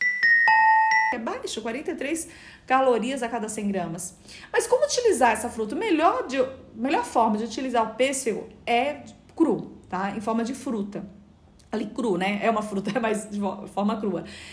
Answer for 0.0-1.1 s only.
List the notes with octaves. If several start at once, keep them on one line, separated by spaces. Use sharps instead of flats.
B6
A#6
A5
B6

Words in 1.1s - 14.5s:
É baixo, 43 calorias a cada 100 gramas. Mas como utilizar essa fruta? Melhor, de, melhor forma de utilizar o pêssego é cru, tá? Em forma de fruta ali cru, né? É uma fruta, mas de forma crua.